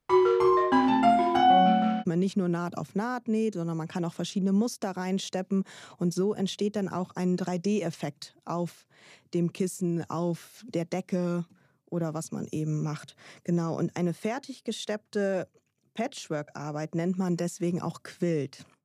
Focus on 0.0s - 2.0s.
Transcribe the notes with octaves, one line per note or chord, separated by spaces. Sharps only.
F#4 B5
A#4
F#4 C6
D#5
C4 B5
A3 A5
A3 F5
F4
C4 F#5
F#3
A3
A3